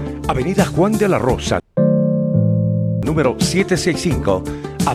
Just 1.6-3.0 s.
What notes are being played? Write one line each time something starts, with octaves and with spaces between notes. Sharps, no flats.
D#3 F#3 A3 C5 D5
A2 E3 G#3